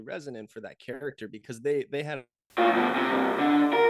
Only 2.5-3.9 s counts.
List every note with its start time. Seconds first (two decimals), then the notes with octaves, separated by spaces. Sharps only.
2.58 A2 F4
2.73 D2 B2
2.96 C3
3.10 C2 G2
3.38 D3
3.73 A#4